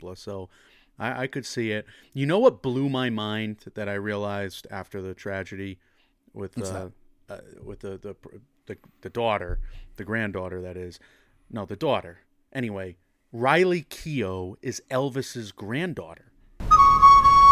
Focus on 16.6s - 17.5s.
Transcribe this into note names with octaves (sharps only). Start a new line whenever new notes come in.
D#6
C#6
C#6
C#6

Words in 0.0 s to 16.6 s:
Coppola. So I, I could see it. You know what blew my mind that I realized after the tragedy with uh, uh, with the, the the the daughter, the granddaughter, that is, no, the daughter. Anyway, Riley Keough is Elvis's granddaughter.